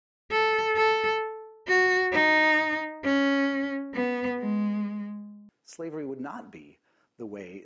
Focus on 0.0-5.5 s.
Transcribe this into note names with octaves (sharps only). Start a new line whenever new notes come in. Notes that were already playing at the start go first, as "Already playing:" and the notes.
A4
A4
F#4
D#4
C#4
B3
G#3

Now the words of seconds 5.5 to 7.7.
slavery would not be the way